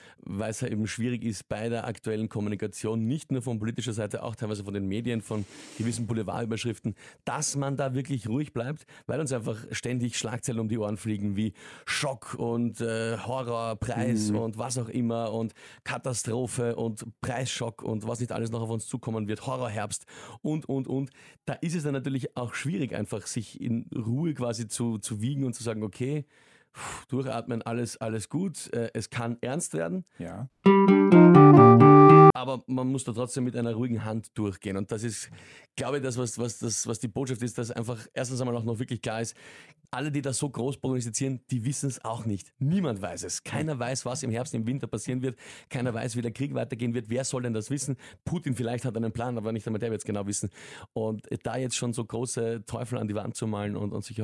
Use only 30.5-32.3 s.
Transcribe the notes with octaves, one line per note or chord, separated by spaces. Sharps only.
G3
G3 D4
F3 D#4
D3 G4
F4
A#2 G4
D3 G4
D#3